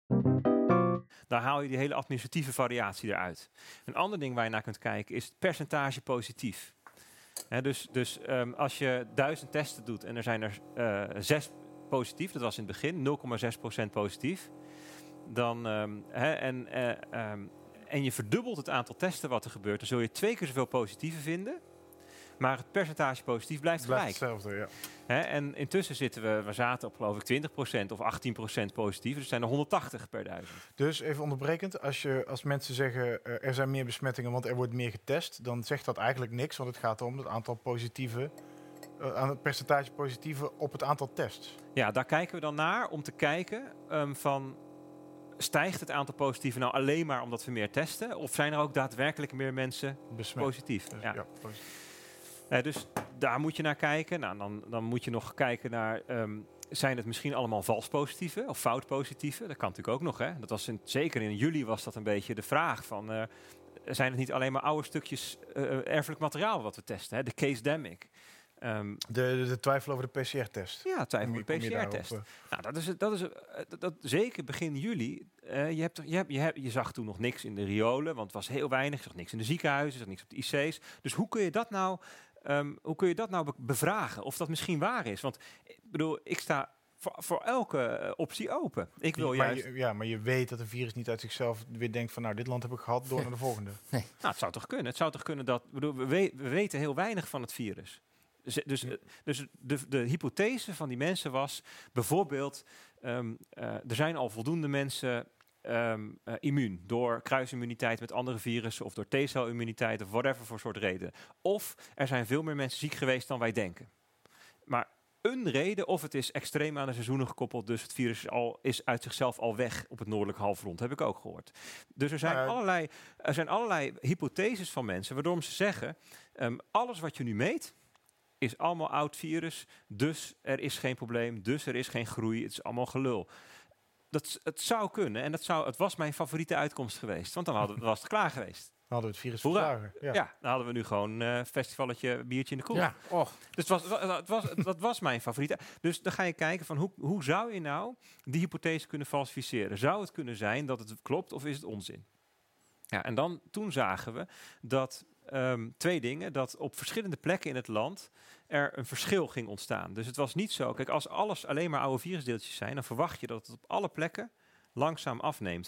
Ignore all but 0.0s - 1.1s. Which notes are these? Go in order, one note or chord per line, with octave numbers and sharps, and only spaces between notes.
C2 C3 G3 A#3
G2 C3 C4 D#4
B3 D4 E4 G4 D#5
B2 F#3 F4 C5 C#6 D6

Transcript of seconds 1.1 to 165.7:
Daar haal je die hele administratieve variatie eruit. Een ander ding waar je naar kunt kijken is het percentage positief. Dus dus ehm, als je duizend testen doet en er zijn er eh, zes positief, dat was in het begin 0,6% positief, dan, ehm, en, eh, ehm, en je verdubbelt het aantal testen wat er gebeurt, dan zul je twee keer zoveel positieve vinden. Maar het percentage positief blijft Het gelijk. blijft hetzelfde, ja. Hè, en intussen zitten we, we zaten op geloof ik 20% of 18% positief. Dus zijn er 180 per duizend. Dus even onderbrekend, als, je, als mensen zeggen eh, er zijn meer besmettingen, want er wordt meer getest, dan zegt dat eigenlijk niks, want het gaat om het aantal positieve, eh, aan het percentage positieve op het aantal tests. Ja, daar kijken we dan naar om te kijken ehm, van... Stijgt het aantal positieven nou alleen maar omdat we meer testen? Of zijn er ook daadwerkelijk meer mensen Besmet. positief? Dus, ja. ja, positief. Eh, dus daar moet je naar kijken. Nou, dan, dan moet je nog kijken naar... ehm, zijn het misschien allemaal vals positieve of fout positieve? Dat kan natuurlijk ook nog. Hè? Dat was in, zeker in juli was dat een beetje de vraag van... eh, zijn het niet alleen maar oude stukjes eh, erfelijk materiaal wat we testen? Hè? De case demic. Ehm, De, de, de twijfel over de PCR-test. ja, twijfel Kom de PCR-test. Nou, dat is, dat is dat, dat- zeker begin juli. je, hebt, je, hebt, je, hebt, je zag toen nog niks in de riolen, want het was heel weinig. Je zag niks in de ziekenhuizen, je zag niks op de IC's. Dus hoe kun je dat nou, ehm, hoe kun je dat nou be- bevragen? Of dat misschien waar is? Want ik bedoel, ik sta voor, voor elke eh, optie open. Ik wil maar juist. je, ja, maar je weet dat een virus niet uit zichzelf weer denkt van nou, dit land heb ik gehad, door naar de volgende. Nou, het zou toch kunnen? Het zou toch kunnen dat. Bedoel, we, we- we weten heel weinig van het virus. Dus, dus, eh, dus de, de hypothese van die mensen was bijvoorbeeld: ehm, eh, er zijn al voldoende mensen eh, immuun door kruisimmuniteit met andere virussen of door T-celimmuniteit of whatever voor soort reden. Of er zijn veel meer mensen ziek geweest dan wij denken. Maar een reden, of het is extreem aan de seizoenen gekoppeld, dus het virus is, al, is uit zichzelf al weg op het noordelijk halfrond, heb ik ook gehoord. Dus er zijn, Nou allerlei, er zijn allerlei hypotheses van mensen, waardoor ze zeggen, ehm, alles wat je nu meet, is allemaal oud virus, dus er is geen probleem, dus er is geen groei, het is allemaal gelul. Dat, het zou kunnen en dat zou, het was mijn favoriete uitkomst geweest, want dan hadden, was het klaar geweest. Dan hadden we het virus Hoera. verslagen. Ja. Ja. dan hadden we nu gewoon eh festivalletje biertje in de koel. Ja, oh. Dus het was, het was, dat was mijn favoriete. Dus dan ga je kijken van hoe, hoe zou je nou die hypothese kunnen falsificeren? Zou het kunnen zijn dat het klopt of is het onzin? Ja, en dan toen zagen we dat ehm, twee dingen, dat op verschillende plekken in het land er een verschil ging ontstaan. Dus het was niet zo, kijk, als alles alleen maar oude virusdeeltjes zijn, dan verwacht je dat het op alle plekken langzaam afneemt.